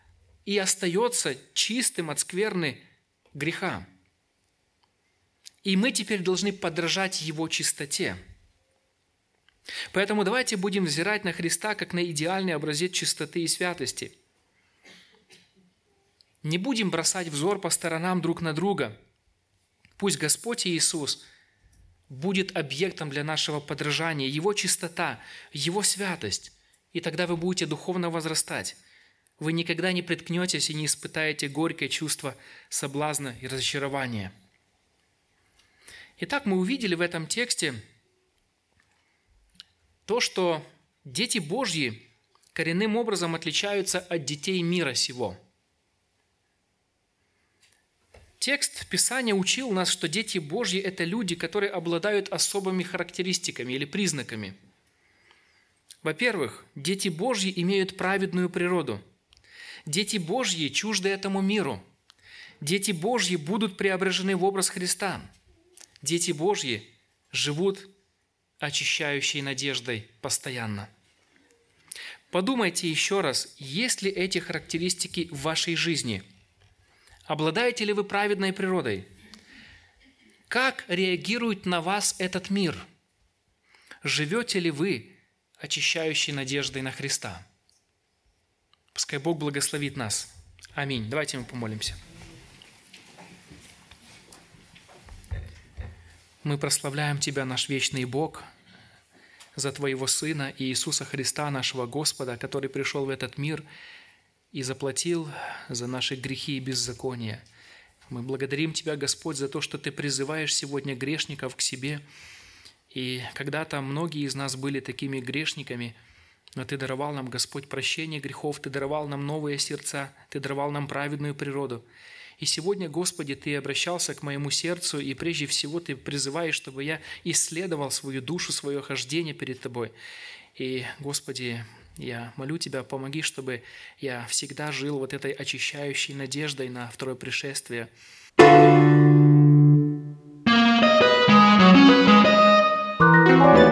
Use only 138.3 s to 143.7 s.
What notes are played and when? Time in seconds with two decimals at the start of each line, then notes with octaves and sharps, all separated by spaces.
138.39 D3 F4 F#4 A4 B4
140.47 A#3
140.83 D#5
141.02 B4
141.29 G#3
141.60 F#3
141.75 C#4
141.89 B4
142.07 G#3
142.25 D#5
143.00 E3 A#4 C6 D6 F#6
143.14 F#6 A#6
143.26 C4 F#4
143.40 C#5 D5 G#5
143.53 D#2 A3 B3 A6